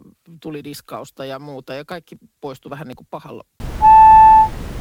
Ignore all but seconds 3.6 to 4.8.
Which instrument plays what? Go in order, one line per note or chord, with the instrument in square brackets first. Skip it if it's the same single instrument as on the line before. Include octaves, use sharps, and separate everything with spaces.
[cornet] A5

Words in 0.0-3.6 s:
tuli diskausta ja muuta. Ja kaikki poistui vähän niin kuin pahalla,